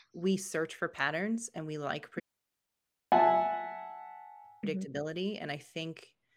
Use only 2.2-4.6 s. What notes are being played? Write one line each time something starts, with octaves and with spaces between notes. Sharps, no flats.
E5 F#5 G#5 A5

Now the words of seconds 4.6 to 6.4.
predictability and I think